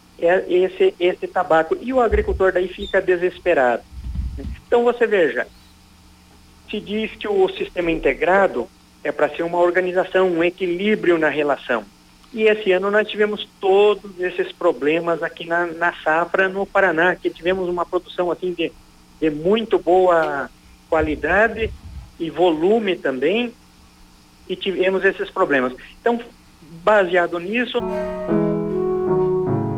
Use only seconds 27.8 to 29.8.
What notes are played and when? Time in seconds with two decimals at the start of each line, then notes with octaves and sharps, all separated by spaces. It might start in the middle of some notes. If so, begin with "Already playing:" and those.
Already playing: F#3 A3
27.89 D#5
28.28 E3 G#3
28.68 F#4
29.07 D#3 F#3
29.47 A2 C#3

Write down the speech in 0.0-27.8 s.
é esse, esse tabaco. E o agricultor daí fica desesperado. Então você veja, se diz que o sistema integrado é para ser uma organização, um equilíbrio na relação. E esse ano nós tivemos todos esses problemas aqui na, na safra no Paraná, que tivemos uma produção assim de, de muito boa qualidade e volume também, e tivemos esses problemas. Então, baseado nisso,